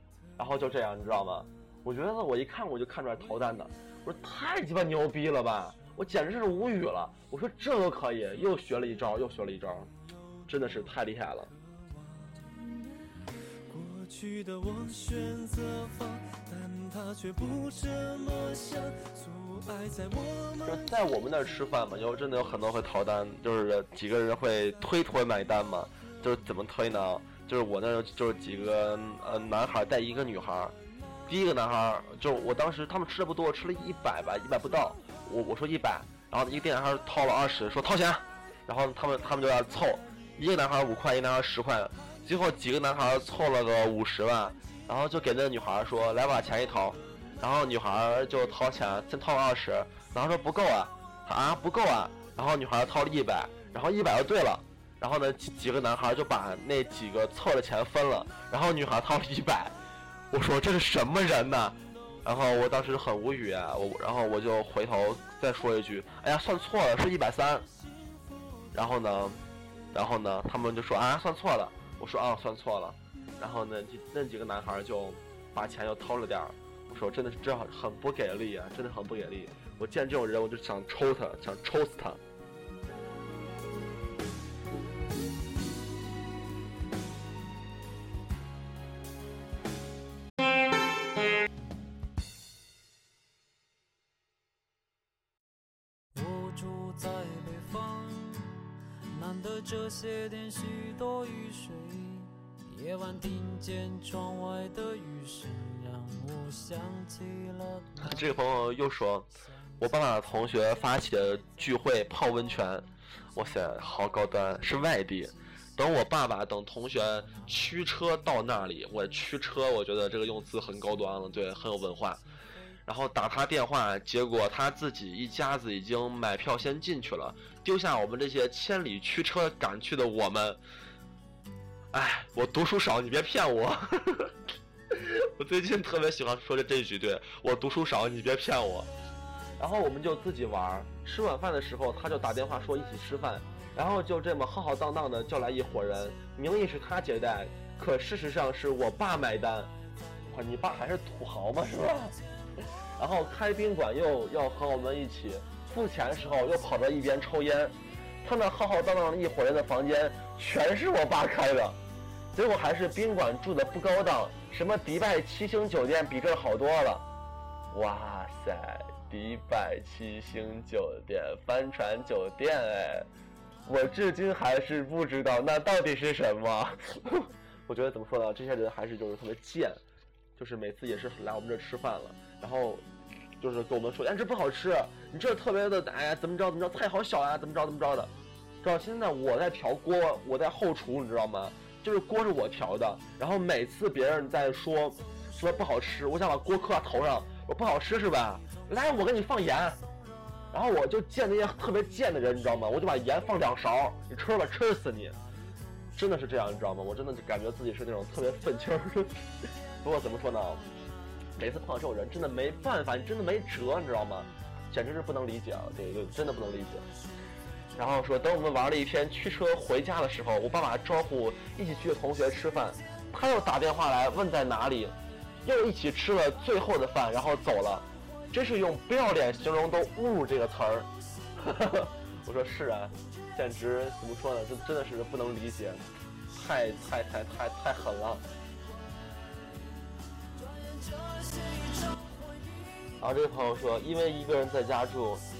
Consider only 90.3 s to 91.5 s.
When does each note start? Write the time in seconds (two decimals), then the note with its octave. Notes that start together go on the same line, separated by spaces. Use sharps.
90.39 C4
90.72 A4
91.16 G#3